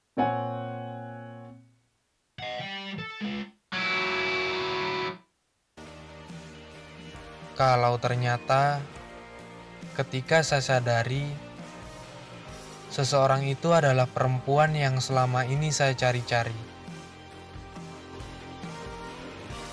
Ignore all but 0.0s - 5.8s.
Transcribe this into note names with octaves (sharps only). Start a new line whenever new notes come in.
A#2 C4 C#5 F#5 G#5
D#5 F#5
G3 G5
A4
G#3 F4
F#3 E4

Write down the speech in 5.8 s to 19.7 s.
Kalau ternyata ketika saya sadari seseorang itu adalah perempuan yang selama ini saya cari-cari.